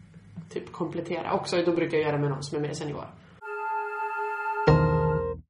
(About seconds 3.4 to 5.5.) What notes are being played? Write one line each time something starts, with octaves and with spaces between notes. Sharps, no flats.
G#4 A5 F6
B1 E2 D#3 A#4 C5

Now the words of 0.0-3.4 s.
typ komplettera. Också då brukar jag göra med någon som är mer senior.